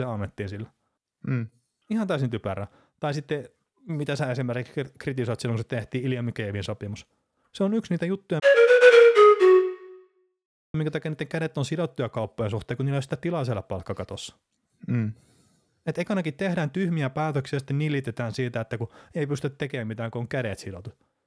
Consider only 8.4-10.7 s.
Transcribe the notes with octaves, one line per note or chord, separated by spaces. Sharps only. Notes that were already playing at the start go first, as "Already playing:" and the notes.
C#5
A#4
B4
B4
A#4
G#4
F#4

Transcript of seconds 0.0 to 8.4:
annettiin sillä? Mm. Ihan täysin typerä. Tai sitten, mitä sä esimerkiksi kritisoit silloin, kun se tehtiin Ilja Mikevin sopimus. Se on yksi niitä juttuja,